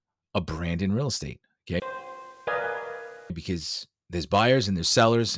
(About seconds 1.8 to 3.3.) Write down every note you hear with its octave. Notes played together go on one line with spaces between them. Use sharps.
C5
A#4 B4 D5 D#5 F5 G#5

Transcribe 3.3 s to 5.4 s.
because there's buyers and there's sellers